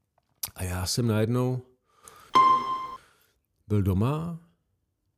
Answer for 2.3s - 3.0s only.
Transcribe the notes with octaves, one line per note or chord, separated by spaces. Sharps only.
C6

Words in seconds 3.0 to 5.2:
byl doma